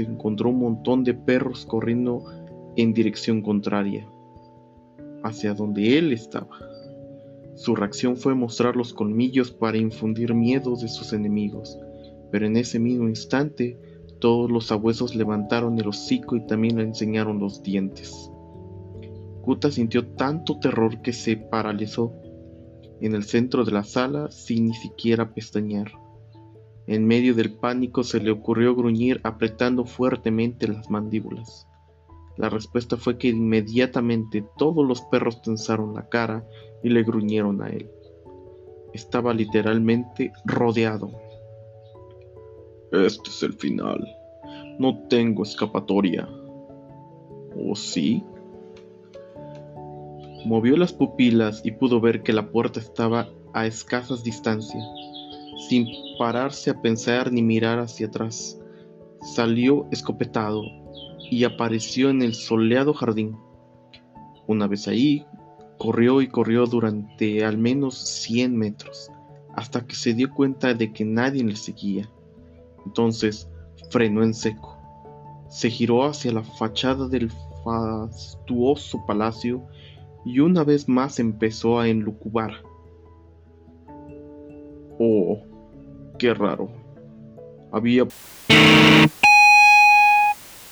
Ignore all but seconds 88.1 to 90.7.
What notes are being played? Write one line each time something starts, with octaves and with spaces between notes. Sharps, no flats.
D#3 A3
G#5